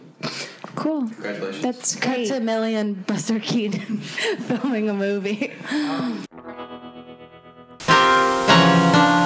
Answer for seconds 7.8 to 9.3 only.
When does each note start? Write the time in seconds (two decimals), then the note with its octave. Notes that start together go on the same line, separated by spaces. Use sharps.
7.88 C4 F4 G4 A#4
8.48 C#3 E3 F3 C#4 F#5 A#5
8.93 F3 D4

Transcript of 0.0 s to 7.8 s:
Cool. Congratulations. That's Cut great. to Millie and Buster Keaton filming a movie.